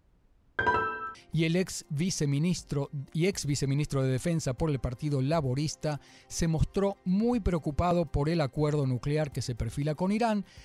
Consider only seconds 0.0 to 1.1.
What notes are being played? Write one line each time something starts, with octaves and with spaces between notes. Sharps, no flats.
G6
B5
E6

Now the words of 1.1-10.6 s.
y el ex viceministro y ex viceministro de Defensa por el Partido Laborista, se mostró muy preocupado por el acuerdo nuclear que se perfila con Irán,